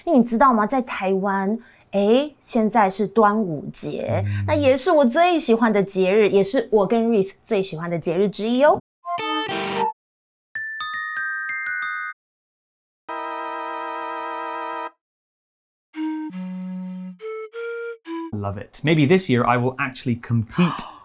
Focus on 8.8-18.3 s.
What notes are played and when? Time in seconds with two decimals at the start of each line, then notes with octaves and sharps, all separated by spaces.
9.05 F5 C6
9.19 D#4 A4 A5 D#6
9.49 G3 A3 E4 G4 A#4
9.74 A#4 A5 A#5
10.55 A6
10.81 D#6
10.94 A#6
11.17 G6
11.49 C7
11.67 F#6
11.82 D#6
13.09 E4 A#4 D#5 G5 B5
15.95 D#4
16.32 F#3
17.21 A4
17.53 A#4
18.06 E4